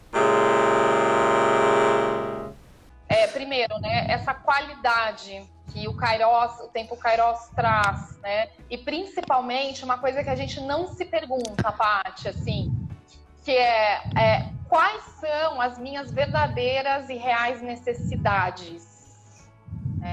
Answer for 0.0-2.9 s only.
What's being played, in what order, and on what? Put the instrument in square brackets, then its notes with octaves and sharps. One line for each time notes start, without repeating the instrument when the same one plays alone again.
[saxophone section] A#2 C#3 G#3 G4 E5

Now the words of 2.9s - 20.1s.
é, primeiro, né, essa qualidade que o Kairos, o tempo Kairos traz, né, e principalmente uma coisa que a gente não se pergunta, Paty, assim, que é, é quais são as minhas verdadeiras e reais necessidades?